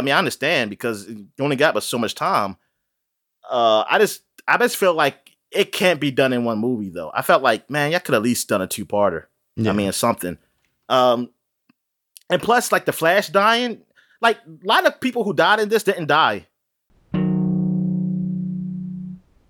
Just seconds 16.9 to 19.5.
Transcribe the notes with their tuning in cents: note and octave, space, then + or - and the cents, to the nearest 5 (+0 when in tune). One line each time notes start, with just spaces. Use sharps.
D#3 -30 F#3 -10